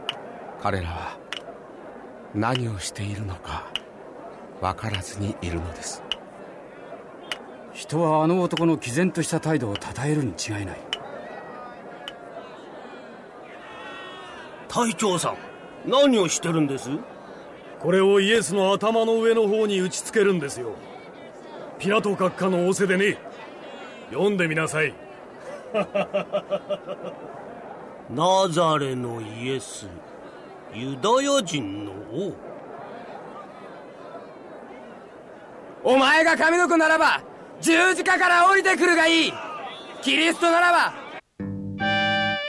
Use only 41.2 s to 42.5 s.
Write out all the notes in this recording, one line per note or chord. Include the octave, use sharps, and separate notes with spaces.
G#1 G2
A1 G#2 D5 G5